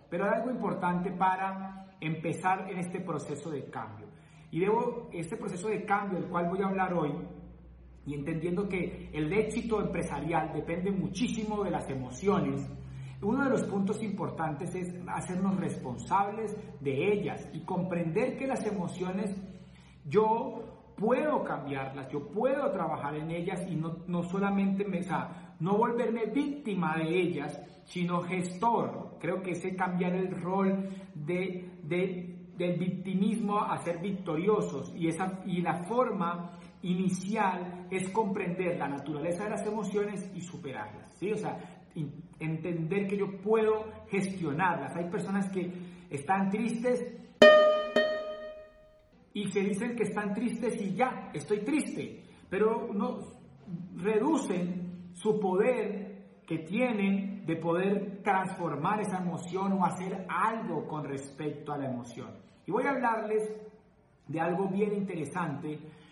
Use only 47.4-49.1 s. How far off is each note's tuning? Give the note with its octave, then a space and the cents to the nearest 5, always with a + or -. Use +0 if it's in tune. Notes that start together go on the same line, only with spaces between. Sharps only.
D#5 -30
D#5 -10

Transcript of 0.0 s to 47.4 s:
Pero hay algo importante para empezar en este proceso de cambio. Y debo, este proceso de cambio del cual voy a hablar hoy, y entendiendo que el éxito empresarial depende muchísimo de las emociones, uno de los puntos importantes es hacernos responsables de ellas y comprender que las emociones yo puedo cambiarlas, yo puedo trabajar en ellas y no, no solamente me, no volverme víctima de ellas, sino gestor. Creo que ese cambiar el rol de, del victimismo a ser victoriosos y, esa, y la forma inicial es comprender la naturaleza de las emociones y superarlas, ¿sí? O sea, entender que yo puedo gestionarlas. Hay personas que están tristes